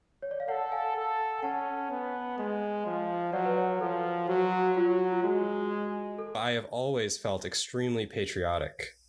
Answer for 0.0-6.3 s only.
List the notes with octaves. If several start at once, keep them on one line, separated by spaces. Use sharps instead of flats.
C#5
D5
F5
A4 D5 F#5
F5 G#5
A4
G#5
C#4 F#5 A5
B3
G#3
F3
F#3 D5 F#5
B4 D5
C#5
B4
F3 A4
F#3 F#4
F#4
F#3 F4
F4
G#3 F#4
A4